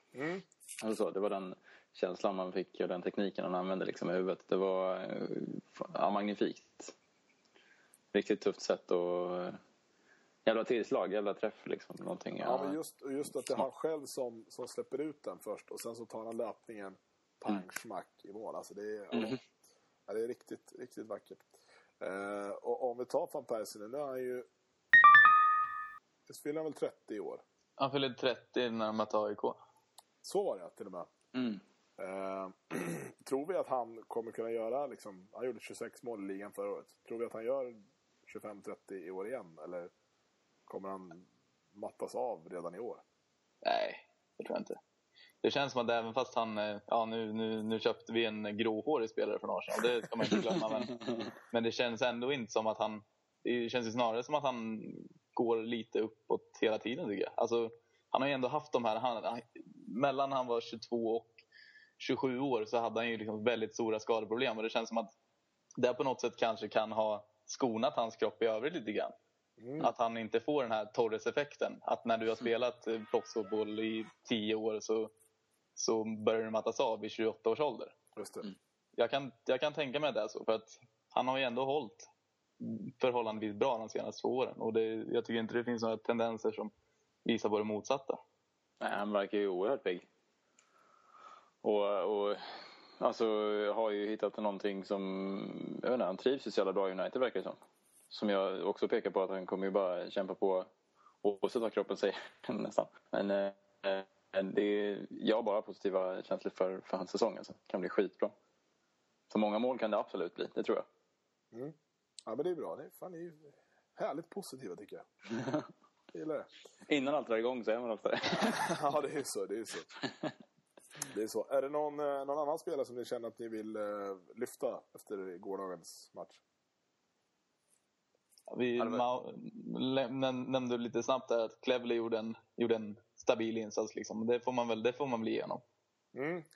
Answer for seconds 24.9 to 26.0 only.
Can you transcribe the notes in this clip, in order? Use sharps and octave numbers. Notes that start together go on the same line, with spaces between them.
A#6
D6
A6
D#6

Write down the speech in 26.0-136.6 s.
fyller han väl 30 år? Han fyller 30 när har tagit AIK. Så var det till och med. Mm. Eh, tror vi att han kommer kunna göra, liksom, han gjorde 26 mål i ligan förra året. Tror vi att han gör 25-30 i år igen? Eller kommer han mattas av redan i år? Nej, det tror jag inte. Det känns som att även fast han, eh, ja nu, nu, nu köpte vi en gråhårig spelare från Arsenal, det ska man inte glömma. Men, men det känns ändå inte som att han, det känns ju snarare som att han går lite uppåt hela tiden tycker jag. Alltså, han har ju ändå haft de här, han, mellan han var 22 och 27 år så hade han ju liksom väldigt stora skadeproblem och det känns som att det på något sätt kanske kan ha skonat hans kropp i övrigt lite grann. Mm. Att han inte får den här Torres-effekten. Att när du har spelat eh, proffsfotboll i 10 år så, så börjar du mattas av vid 28 års ålder. Just det. Jag kan, jag kan tänka mig det så, för att han har ju ändå hållit förhållandevis bra de senaste två åren. Och det, jag tycker inte det finns några tendenser som visar på det motsatta. Nej, han verkar ju oerhört pigg. Och, och alltså, har ju hittat någonting som... Jag vet inte, han trivs ju så jävla bra i United verkar det som. Som jag också pekar på att han kommer ju bara kämpa på oavsett vad kroppen säger nästan. Men eh, det är, jag har bara positiva känslor för, för hans säsong. Alltså. Det kan bli skitbra. Så många mål kan det absolut bli, det tror jag. Mm. Ja, men det är bra. Det är, fan, det är ju härligt positiva tycker jag. Jag gillar det. Innan allt drar igång så är man ofta det. ja, det är så. Det är så. Det är så. Är det någon, eh, någon annan spelare som ni känner att ni vill eh, lyfta efter gårdagens match? Vi nämnde lite snabbt att Cleverley gjorde en, gjorde en stabil insats. Liksom. Det, får man väl, det får man väl igenom. Mm.